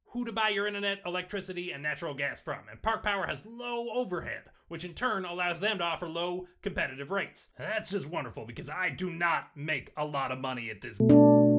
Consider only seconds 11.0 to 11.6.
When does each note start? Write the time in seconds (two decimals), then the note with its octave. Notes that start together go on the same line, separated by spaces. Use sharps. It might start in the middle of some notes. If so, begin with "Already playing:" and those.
Already playing: B2 A3
11.09 D4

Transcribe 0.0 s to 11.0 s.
who to buy your internet, electricity, and natural gas from. And Park Power has low overhead, which in turn allows them to offer low competitive rates. And that's just wonderful because I do not make a lot of money at this